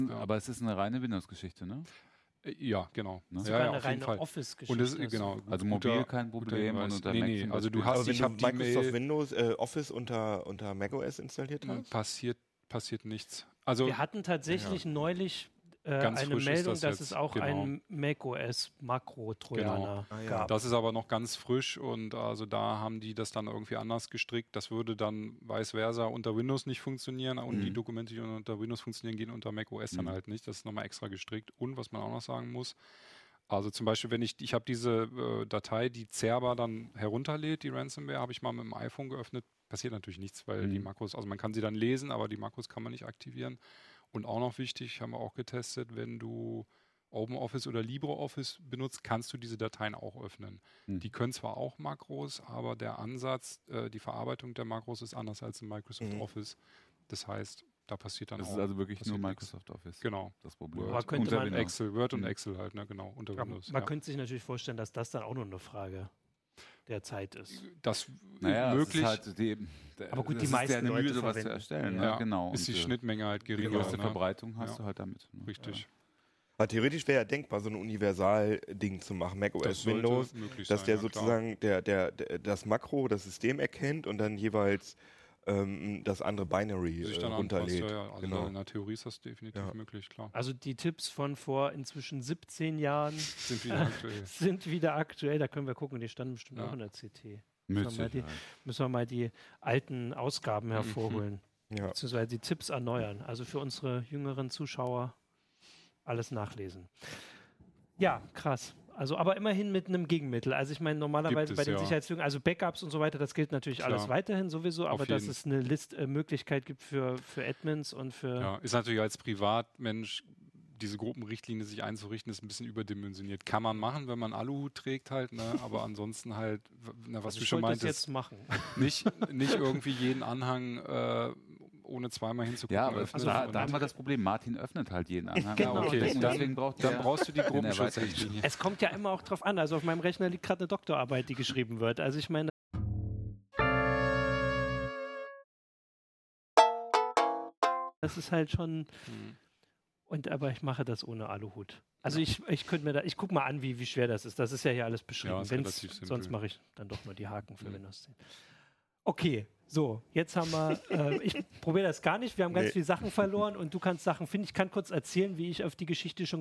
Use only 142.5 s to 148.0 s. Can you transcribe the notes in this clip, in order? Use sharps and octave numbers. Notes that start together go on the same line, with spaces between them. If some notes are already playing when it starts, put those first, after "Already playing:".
D#1 G#2
B1 C3 C4 A4 C#5 D5 F5
A#3 E5 A5
B3 A4
E3 A#3 C#4
C4 F4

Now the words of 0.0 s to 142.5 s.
ein, Aber es ist eine reine Windows-Geschichte, ne? Äh, ja, genau. Ne? Ja, ja, eine reine Office-Geschichte. Genau, also mobil kein Problem und unter nee, nee, also du hast, ich habe Microsoft Windows äh, Office unter unter macOS installiert hast? Passiert passiert nichts. Also wir hatten tatsächlich ja. neulich äh, eine Meldung, das dass es auch genau. ein macOS Makro-Trojaner genau. ah, ja. gab. Das ist aber noch ganz frisch und also da haben die das dann irgendwie anders gestrickt. Das würde dann vice versa unter Windows nicht funktionieren und mhm. die Dokumente, die unter Windows funktionieren, gehen unter macOS mhm. dann halt nicht. Das ist nochmal extra gestrickt. Und was man auch noch sagen muss, also zum Beispiel, wenn ich, ich habe diese äh, Datei, die Zerber dann herunterlädt, die Ransomware, habe ich mal mit dem iPhone geöffnet. Passiert natürlich nichts, weil mhm. die Makros, also man kann sie dann lesen, aber die Makros kann man nicht aktivieren. Und auch noch wichtig, haben wir auch getestet, wenn du OpenOffice oder LibreOffice benutzt, kannst du diese Dateien auch öffnen. Mhm. Die können zwar auch Makros, aber der Ansatz, äh, die Verarbeitung der Makros ist anders als in Microsoft mhm. Office. Das heißt, da passiert dann das auch. Das ist also wirklich nur Microsoft nichts. Office. Genau. Das Problem. Word, könnte man Excel, Word und mhm. Excel halt, ne? genau, unter Windows. Man ja. könnte sich natürlich vorstellen, dass das dann auch nur eine Frage der Zeit ist. Das Naja, möglich. Es ist halt die, Aber gut, das die ist meisten ja eine Mühe, Leute sowas zu erstellen. Ja. Ne? Genau. ist die Und, äh, Schnittmenge halt Die geringer. größte ne? Verbreitung hast Ja. du halt damit. Ne? Richtig. Aber theoretisch wäre ja denkbar, so ein Universal-Ding zu machen, Mac Das OS Windows, dass sein, der ja, klar. sozusagen der, der, der, das Makro, das System erkennt und dann jeweils ähm, das andere Binary Sich äh, dann anpasst, runterlädt. ja, ja. Also genau. in der Theorie ist das definitiv Ja. möglich, klar. Also die Tipps von vor inzwischen 17 Jahren Sind wieder aktuell. sind wieder aktuell. Da können wir gucken, die standen bestimmt Ja. auch in der CT. Müssen wir, mal die, müssen wir mal die alten Mhm. Ausgaben hervorholen, Ja. beziehungsweise die Tipps erneuern. Also für unsere jüngeren Zuschauer alles nachlesen. Ja, krass. Also, aber immerhin mit einem Gegenmittel. Also ich meine, normalerweise Gibt bei es, den ja. Sicherheitslücken, also Backups und so weiter, das gilt natürlich Klar. alles weiterhin sowieso, aber dass es eine List äh, Möglichkeit gibt für, für Admins und für Ja, ist natürlich als Privatmensch diese Gruppenrichtlinie sich einzurichten, ist ein bisschen überdimensioniert. Kann man machen, wenn man Aluhut trägt halt, ne? aber ansonsten halt, na, was Also du ich schon wollte das meintest, jetzt machen. nicht, nicht irgendwie jeden Anhang äh, ohne zweimal hinzugucken. Ja, aber öffnen da, da haben wir das Problem. Martin öffnet halt jeden Anhang. Genau, okay, deswegen, dann- deswegen braucht dann der brauchst du die Gruppenschutzrichtlinie. Es kommt ja immer auch drauf an. Also auf meinem Rechner liegt gerade eine Doktorarbeit, die geschrieben wird. Also ich meine,